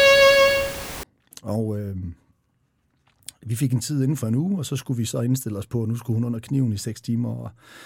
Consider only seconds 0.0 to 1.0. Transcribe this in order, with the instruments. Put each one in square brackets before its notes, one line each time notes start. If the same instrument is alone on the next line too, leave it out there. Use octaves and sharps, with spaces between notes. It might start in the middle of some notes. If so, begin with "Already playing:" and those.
Already playing: [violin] C#5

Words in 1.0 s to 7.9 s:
Og øh, vi fik en tid inden for en uge, og så skulle vi så indstille os på, at nu skulle hun under kniven i seks timer og